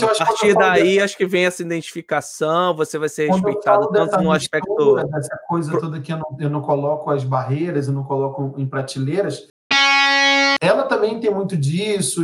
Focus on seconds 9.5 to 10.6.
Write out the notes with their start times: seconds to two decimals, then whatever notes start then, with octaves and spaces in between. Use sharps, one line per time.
9.72 C#4